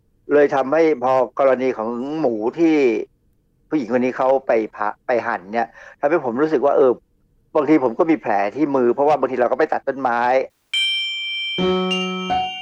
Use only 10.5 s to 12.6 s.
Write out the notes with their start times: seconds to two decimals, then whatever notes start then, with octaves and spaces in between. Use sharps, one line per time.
10.74 D7 G7
11.58 F#3 F#4
11.91 F7
12.30 F#5